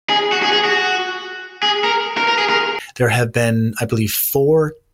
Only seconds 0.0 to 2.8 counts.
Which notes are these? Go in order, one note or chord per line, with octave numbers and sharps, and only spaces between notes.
G#4
F#4
G#4
G#4
F#4
G#4
A#4
A#4
A#4
G#4
A#4